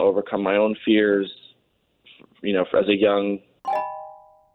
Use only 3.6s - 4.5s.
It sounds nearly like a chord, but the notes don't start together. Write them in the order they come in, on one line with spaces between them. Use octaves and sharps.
C6 G5 G#5 D#5 B5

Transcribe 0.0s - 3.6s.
overcome my own fears. You know, as a young